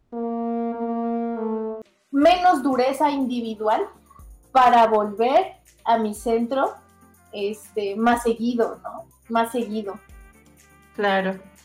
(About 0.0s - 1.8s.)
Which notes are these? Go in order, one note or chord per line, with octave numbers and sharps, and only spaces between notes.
A#3
A#3
A3